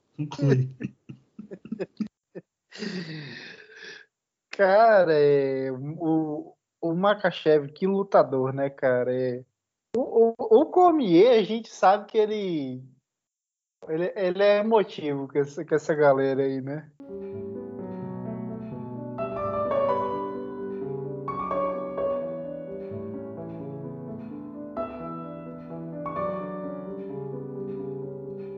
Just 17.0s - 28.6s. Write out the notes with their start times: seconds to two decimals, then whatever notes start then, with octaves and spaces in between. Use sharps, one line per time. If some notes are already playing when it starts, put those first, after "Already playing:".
Already playing: C#4
17.09 G3
17.33 A2
17.55 B3
17.79 F#3
18.02 B2
18.25 A3
18.49 A3
18.72 B2
18.95 D4
19.18 G3 E5 E6
19.36 D5 D6
19.42 A2
19.53 D5 D6
19.65 B3
19.71 C#5 C#6
19.88 G3 B4 B5
20.12 D3
20.35 B3
20.58 G3
20.81 C#3
21.04 D4
21.28 F#3 C#6
21.39 D6
21.51 D3 C#5 C#6
21.74 B3
21.97 B3 C#5 C#6
22.21 E3
22.44 D4
22.68 G3
22.91 A2
23.14 C#4
23.37 E3
23.60 C#3
23.84 B3
24.07 A3
24.30 D3
24.54 D4
24.77 B3 E5 E6
25.00 E3
25.23 D4
25.46 B3
25.70 E3
25.92 D4
26.06 C#6
26.16 F#3 D5 D6
26.40 D3
26.63 C#4
26.86 G3
27.09 C#3
27.33 B3
27.55 G3
27.79 C#3
28.02 C#4
28.25 G3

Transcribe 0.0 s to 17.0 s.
Conclui. Cara, é, o, o Makachev, que lutador, né, cara? É, o, o, o Cormier, a gente sabe que ele, ele, ele é emotivo com essa, com essa galera aí, né?